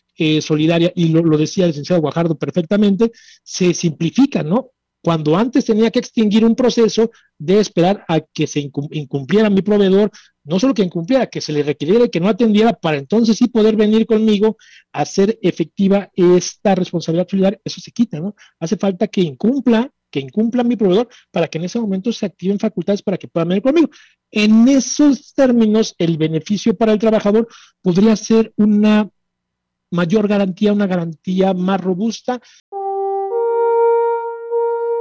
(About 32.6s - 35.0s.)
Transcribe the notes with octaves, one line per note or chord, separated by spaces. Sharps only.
G4
A#4
A#4